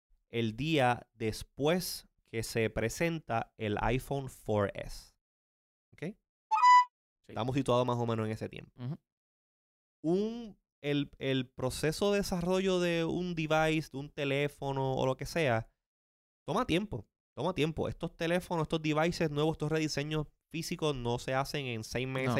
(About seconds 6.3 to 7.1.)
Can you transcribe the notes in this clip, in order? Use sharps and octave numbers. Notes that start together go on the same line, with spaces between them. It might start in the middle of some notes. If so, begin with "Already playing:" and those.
A5
D#6
B5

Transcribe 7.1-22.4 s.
Estamos situados más o menos en ese tiempo un, el, el proceso de desarrollo de un device, de un teléfono o lo que sea, toma tiempo. Toma tiempo. Estos teléfonos, estos devices nuevos, estos rediseños físicos no se hacen en seis meses No,